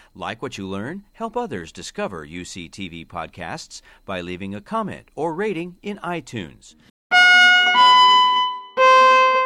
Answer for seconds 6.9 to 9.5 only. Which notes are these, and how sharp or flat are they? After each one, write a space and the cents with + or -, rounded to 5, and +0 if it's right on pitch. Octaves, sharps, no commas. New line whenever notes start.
F#5 -40
B5 +25
C5 -15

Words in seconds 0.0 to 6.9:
Like what you learn, help others discover UCTV podcasts by leaving a comment or rating in iTunes.